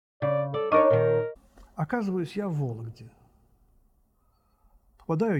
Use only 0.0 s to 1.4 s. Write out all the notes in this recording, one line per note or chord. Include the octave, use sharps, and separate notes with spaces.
C#3 D5
A4 D5
D4 D#4 A#4 C#5 D#5 C#6 D6
A#2 D#3 A#4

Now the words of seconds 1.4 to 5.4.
оказываюсь я в Вологде. Попадаю